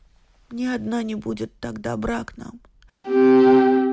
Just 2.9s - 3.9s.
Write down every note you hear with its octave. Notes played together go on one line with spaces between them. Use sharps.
C4 G4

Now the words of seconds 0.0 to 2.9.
Ни одна не будет так добра к нам.